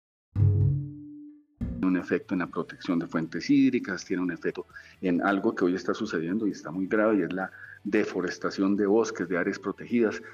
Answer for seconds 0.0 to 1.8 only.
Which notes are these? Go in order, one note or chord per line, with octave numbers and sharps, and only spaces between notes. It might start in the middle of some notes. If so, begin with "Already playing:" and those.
G2 C#3
D4
F3 A#3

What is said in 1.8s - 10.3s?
un efecto en la protección de fuentes hídricas, tiene un efecto en algo que hoy está sucediendo y está muy grave y es la deforestación de bosques, de áreas protegidas.